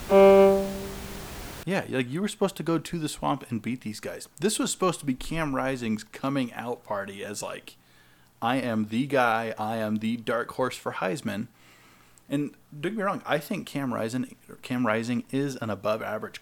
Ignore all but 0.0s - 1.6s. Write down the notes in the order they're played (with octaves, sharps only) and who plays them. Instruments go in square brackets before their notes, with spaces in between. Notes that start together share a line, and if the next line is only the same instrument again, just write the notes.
[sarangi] G3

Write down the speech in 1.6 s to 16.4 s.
Yeah, like you were supposed to go to the swamp and beat these guys. This was supposed to be Cam Rising's coming out party as like, I am the guy. I am the dark horse for Heisman. And don't get me wrong, I think Cam Rising, Cam Rising is an above average